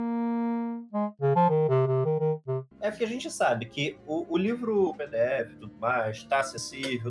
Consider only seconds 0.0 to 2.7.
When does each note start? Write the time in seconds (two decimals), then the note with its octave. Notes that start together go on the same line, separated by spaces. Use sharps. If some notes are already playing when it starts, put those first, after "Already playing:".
Already playing: A#3
0.93 G#3
1.21 C#3
1.36 F3
1.49 D#3
1.69 C3
1.87 C3
2.05 D#3
2.19 D#3
2.48 C3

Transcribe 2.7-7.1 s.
É porque a gente sabe que o, o livro PDF e tudo mais está acessível,